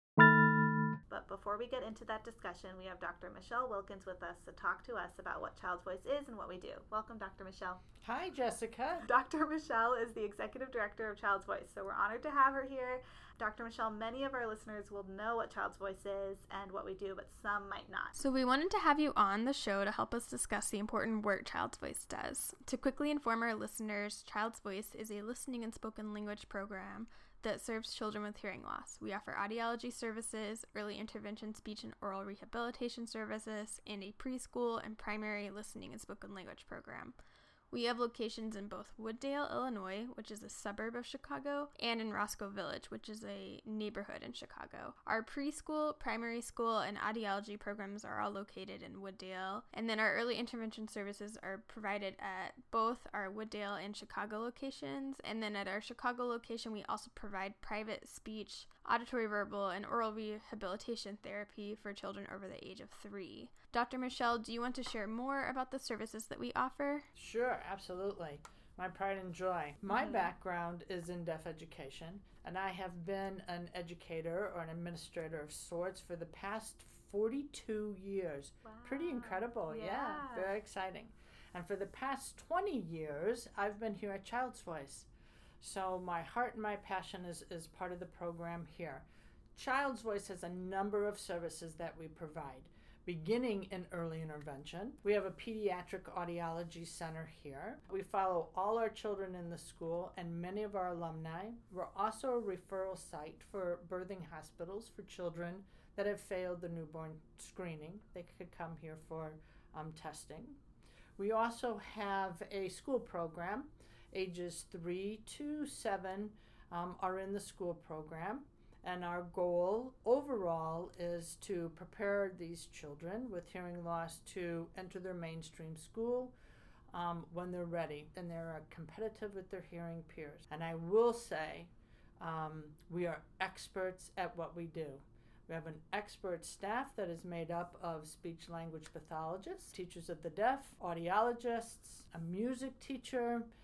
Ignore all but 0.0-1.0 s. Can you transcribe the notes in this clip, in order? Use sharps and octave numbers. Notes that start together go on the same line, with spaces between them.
D#3 A3 B5 F6 A6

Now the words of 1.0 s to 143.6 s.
But before we get into that discussion, we have Dr. Michelle Wilkins with us to talk to us about what Child's Voice is and what we do. Welcome, Dr. Michelle. Hi, Jessica. Dr. Michelle is the executive director of Child's Voice, so we're honored to have her here. Dr. Michelle, many of our listeners will know what Child's Voice is and what we do, but some might not. So, we wanted to have you on the show to help us discuss the important work Child's Voice does. To quickly inform our listeners, Child's Voice is a listening and spoken language program that serves children with hearing loss. We offer audiology services, early intervention speech and oral rehabilitation services, and a preschool and primary listening and spoken language program. We have locations in both Wooddale, Illinois, which is a suburb of Chicago, and in Roscoe Village, which is a neighborhood in Chicago. Our preschool, primary school, and audiology programs are all located in Wooddale, and then our early intervention services are provided at both our Wooddale and Chicago locations. And then at our Chicago location, we also provide private speech, auditory verbal, and oral rehabilitation therapy for children over the age of three. Dr. Michelle, do you want to share more about the services that we offer? Sure, absolutely. My pride and joy. My mm-hmm. background is in deaf education, and I have been an educator or an administrator of sorts for the past 42 years. Wow. Pretty incredible. Yeah. yeah, very exciting. And for the past 20 years, I've been here at Child's Voice. So my heart and my passion is, is part of the program here. Child's Voice has a number of services that we provide beginning in early intervention. We have a pediatric audiology center here. We follow all our children in the school and many of our alumni. We're also a referral site for birthing hospitals for children that have failed the newborn screening. They could come here for um, testing. We also have a school program. Ages 3 to 7 um, are in the school program. And our goal overall is to prepare these children with hearing loss to enter their mainstream school um, when they're ready and they're competitive with their hearing peers. And I will say, um, we are experts at what we do. We have an expert staff that is made up of speech language pathologists, teachers of the deaf, audiologists, a music teacher,